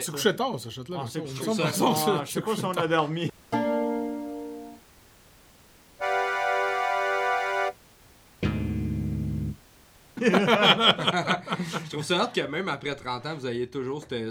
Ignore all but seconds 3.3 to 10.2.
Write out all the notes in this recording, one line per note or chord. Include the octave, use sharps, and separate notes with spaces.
A#3 D4
G4 B4 D5 F5 F#5
D2 G#2 B2 D3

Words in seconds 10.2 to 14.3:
Je trouve ça hâte que même après 30 ans, vous ayez toujours cette.